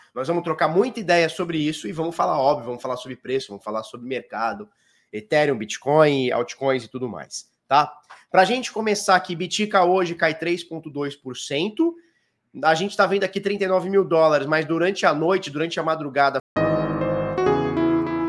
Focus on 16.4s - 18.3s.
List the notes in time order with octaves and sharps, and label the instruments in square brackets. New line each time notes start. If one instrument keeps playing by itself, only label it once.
[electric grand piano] G#1 G#2 E3 D#5
C5
F#4
E2 C#3 E3 G#4
E4
E4